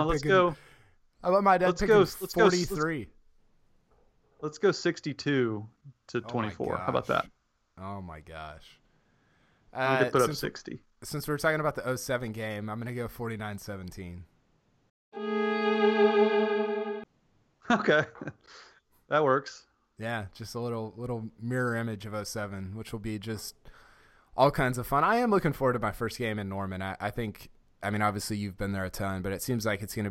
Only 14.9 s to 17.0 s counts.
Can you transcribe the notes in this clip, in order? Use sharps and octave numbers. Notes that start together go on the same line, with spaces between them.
A3 G#4